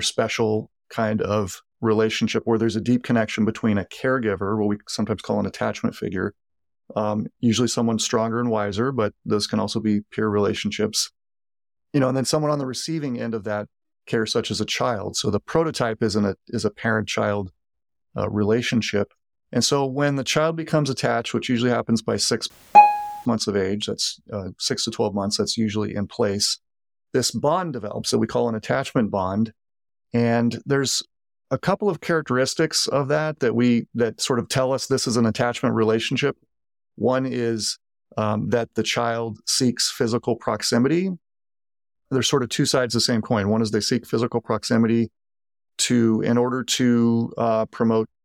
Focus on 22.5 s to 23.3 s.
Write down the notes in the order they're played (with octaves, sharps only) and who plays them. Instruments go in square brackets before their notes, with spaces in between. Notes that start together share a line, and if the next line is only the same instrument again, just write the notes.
[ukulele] G#5